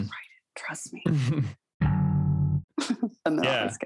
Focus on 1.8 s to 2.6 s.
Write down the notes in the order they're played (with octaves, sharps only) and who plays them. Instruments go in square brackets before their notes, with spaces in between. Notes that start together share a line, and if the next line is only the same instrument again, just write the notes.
[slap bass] F#1 C2 D3 F#3